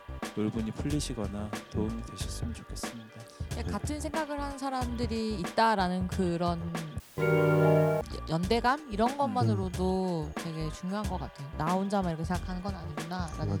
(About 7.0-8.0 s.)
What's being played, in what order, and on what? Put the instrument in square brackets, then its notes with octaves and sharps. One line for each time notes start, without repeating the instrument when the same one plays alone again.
[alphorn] G2 [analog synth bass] D#3 [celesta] F#4 C#7 [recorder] A#4
[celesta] D#5 E5 G#5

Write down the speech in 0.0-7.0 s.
놀분이 풀리시거나 도움이 되셨으면 좋겠습니다. 네, 같은 생각을 하는 사람들이 있다라는 그런